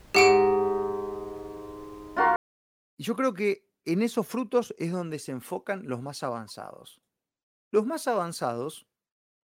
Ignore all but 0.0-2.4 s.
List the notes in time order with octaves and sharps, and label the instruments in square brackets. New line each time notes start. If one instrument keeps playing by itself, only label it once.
[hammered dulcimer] G#2 [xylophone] G4 F#5 D7
[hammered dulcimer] F4 F#4 A#4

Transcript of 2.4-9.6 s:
y yo creo que en esos frutos es donde se enfocan los más avanzados. Los más avanzados